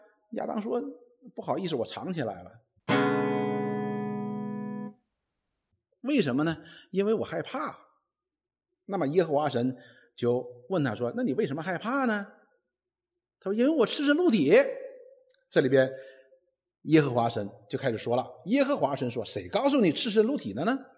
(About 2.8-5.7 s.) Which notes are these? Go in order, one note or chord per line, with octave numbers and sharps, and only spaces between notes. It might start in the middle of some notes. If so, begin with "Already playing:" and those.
B2 D3 G#3 A#3 B3 C#4